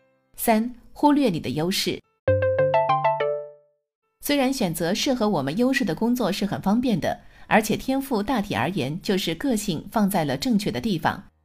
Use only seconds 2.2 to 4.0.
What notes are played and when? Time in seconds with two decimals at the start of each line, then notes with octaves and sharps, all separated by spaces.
2.28 G2 C5
2.42 C5
2.58 D3 C5
2.74 E5 A5
2.89 D3 G5 C6
3.04 E5 A5
3.20 A4 D5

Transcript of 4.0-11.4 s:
虽然选择适合我们优势的工作是很方便的。而且天赋大体而言就是个性放在了正确的地方，